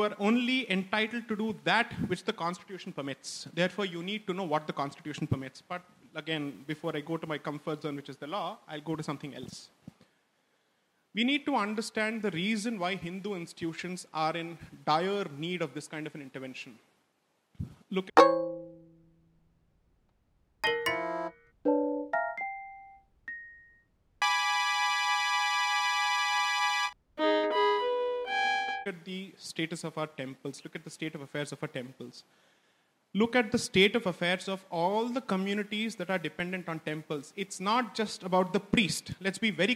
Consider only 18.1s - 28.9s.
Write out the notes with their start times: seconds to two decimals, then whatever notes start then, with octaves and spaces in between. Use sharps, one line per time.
18.17 E3 C5 C#5
20.64 A#4 A5 A#6 C7 G7
20.86 F3 E4 C6 A6 B6 C#7
21.65 D4 B4 C#5 D5 A5
22.13 E5 F5 G#5 A#5 F6 A#6
22.37 G5 C7
23.28 A#6
24.22 G#5 B5 D6
27.19 D#4 G#4
27.52 G#4 B5
27.82 B4
28.26 G5 G#5